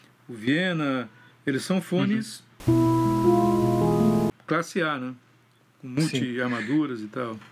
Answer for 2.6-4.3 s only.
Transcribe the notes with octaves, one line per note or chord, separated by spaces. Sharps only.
B2 E4
B2
G#3
G#3 F4
G#3
B2
E3 G#4
A3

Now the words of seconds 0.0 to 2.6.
o Viena, eles são fones uhum.